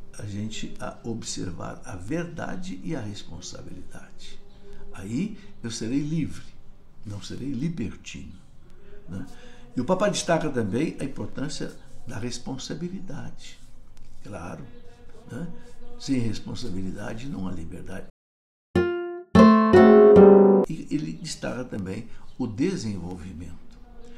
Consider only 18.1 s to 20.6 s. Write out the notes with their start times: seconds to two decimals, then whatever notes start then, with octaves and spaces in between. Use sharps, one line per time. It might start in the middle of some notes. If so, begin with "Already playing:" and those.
18.75 F4
19.35 A3 C5
19.73 C#3 G#3 A3 C4 F#4
20.16 B2 D3 G3 D#4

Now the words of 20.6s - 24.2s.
E ele destaca também o desenvolvimento.